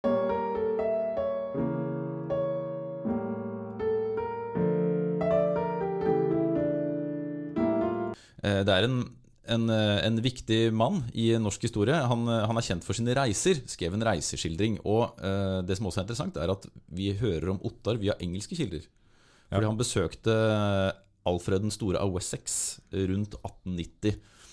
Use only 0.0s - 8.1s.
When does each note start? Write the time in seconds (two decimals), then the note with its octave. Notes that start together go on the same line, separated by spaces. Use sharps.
0.04 A#2 G3 A#3 C#5
0.29 A#4
0.55 A4
0.79 E5
1.17 C#5
1.54 C#3 E3 A#3
2.30 C#5
3.05 A2 G3 A#3
3.79 A4
4.17 A#4
4.55 D3 F3 A3
5.21 E5
5.31 D5
5.56 A#4
5.80 G4
6.01 A4
6.05 C#3 E3 A3 G4
6.31 E4
6.55 D4
7.56 A2 G3 A#3 E4
7.81 F4